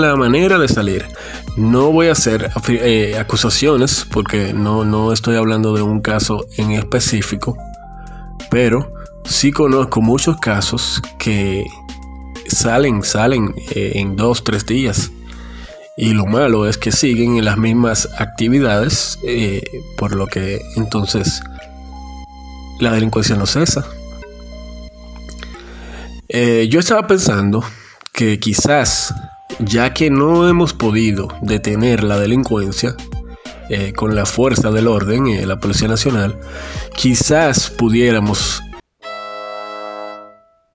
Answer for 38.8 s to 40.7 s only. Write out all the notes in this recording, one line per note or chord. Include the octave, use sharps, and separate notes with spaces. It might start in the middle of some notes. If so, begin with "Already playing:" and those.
G#2 E5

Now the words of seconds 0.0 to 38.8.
la manera de salir. No voy a hacer eh, acusaciones porque no, no estoy hablando de un caso en específico, pero sí conozco muchos casos que salen, salen eh, en dos, tres días. Y lo malo es que siguen en las mismas actividades, eh, por lo que entonces la delincuencia no cesa. yo estaba pensando que quizás ya que no hemos podido detener la delincuencia eh, con la fuerza del orden, eh, la Policía Nacional, quizás pudiéramos